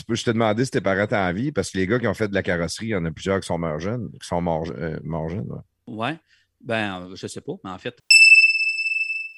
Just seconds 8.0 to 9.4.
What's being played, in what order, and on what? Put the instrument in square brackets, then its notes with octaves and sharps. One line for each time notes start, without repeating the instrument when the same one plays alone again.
[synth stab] E7